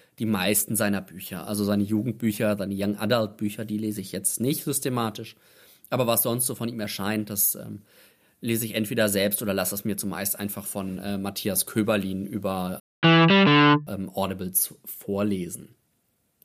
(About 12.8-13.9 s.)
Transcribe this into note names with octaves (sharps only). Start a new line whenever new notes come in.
E3
G3
D3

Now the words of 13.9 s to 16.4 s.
ähm, Audibles vorlesen.